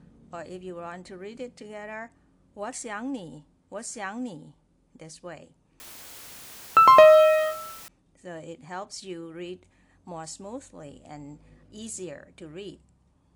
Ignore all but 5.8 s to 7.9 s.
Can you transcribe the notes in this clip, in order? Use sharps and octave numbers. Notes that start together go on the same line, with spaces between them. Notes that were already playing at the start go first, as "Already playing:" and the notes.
E6
C6
D#5